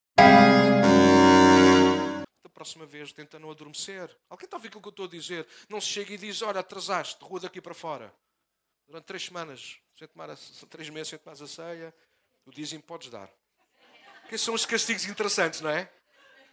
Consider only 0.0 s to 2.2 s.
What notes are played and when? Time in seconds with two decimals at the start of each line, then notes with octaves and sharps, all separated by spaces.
0.18 C3 G3 G#3 G#4 F5
0.83 F#2 D#3